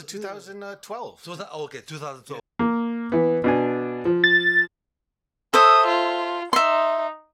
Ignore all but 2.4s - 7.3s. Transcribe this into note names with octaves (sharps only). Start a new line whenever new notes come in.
A#3
E3 B3
B2 D4 G#5
F3
A6
A4 C5 E5 D#6
F4
D#4 E5 C6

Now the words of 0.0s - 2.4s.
it 2012? So that, okay, 2012.